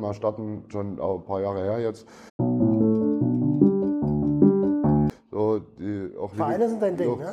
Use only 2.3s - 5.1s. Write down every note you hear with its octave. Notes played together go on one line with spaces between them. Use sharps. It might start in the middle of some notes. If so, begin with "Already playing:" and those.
B1
A2
A3
D4
B1
D3
G3
D4
D2
D3
G3
D4
D2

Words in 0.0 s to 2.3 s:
mal starten, schon ein paar Jahre her jetzt.